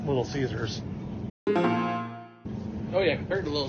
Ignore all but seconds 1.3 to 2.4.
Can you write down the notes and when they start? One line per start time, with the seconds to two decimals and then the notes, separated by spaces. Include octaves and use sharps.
1.47 G#3
1.55 F3
1.64 A#2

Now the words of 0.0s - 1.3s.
Little Caesars.